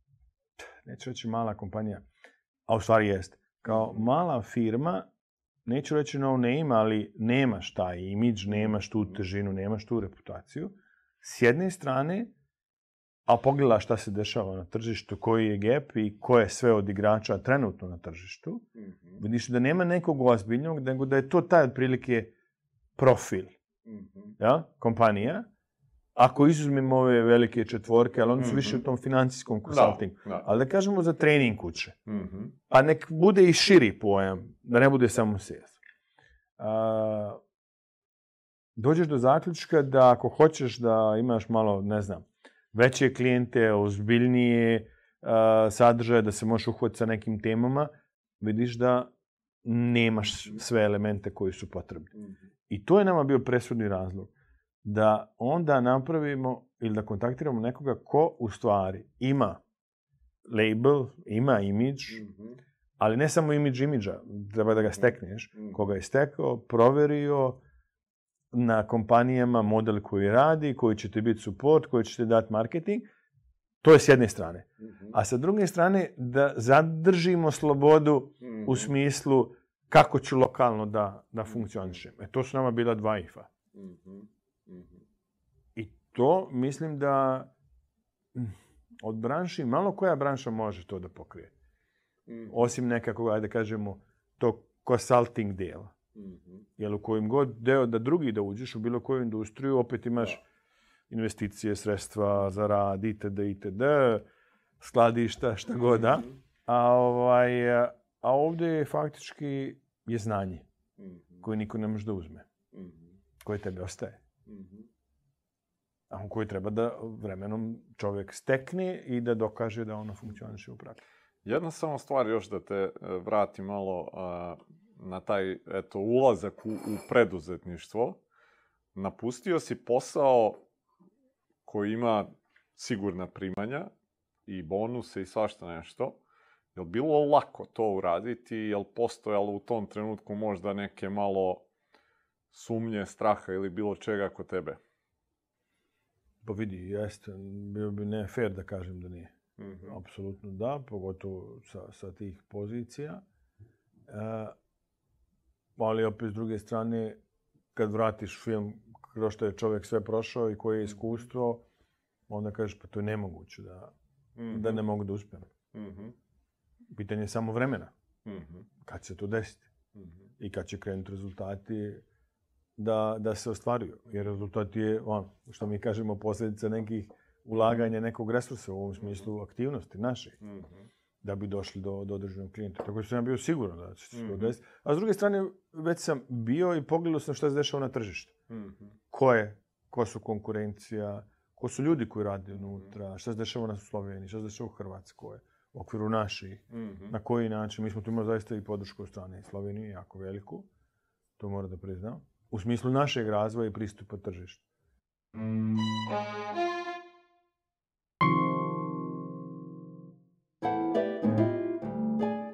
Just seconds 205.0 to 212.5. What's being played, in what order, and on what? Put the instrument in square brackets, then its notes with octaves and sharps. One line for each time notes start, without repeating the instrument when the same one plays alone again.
[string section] A2
B5
G#3
F4
[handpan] C3 D#3 F3 [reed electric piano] C6 C#6
[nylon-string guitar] E2 E4 A4 C5 F#5
G4 B4 D5 E5
D#2 A2 G#3 B3 D#4
E4 F4 G4 D#5
D2 G3
G#4 D5 G#5